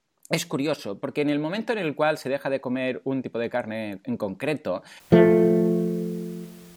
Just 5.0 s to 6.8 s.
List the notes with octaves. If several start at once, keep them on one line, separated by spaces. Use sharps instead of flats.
F3 A3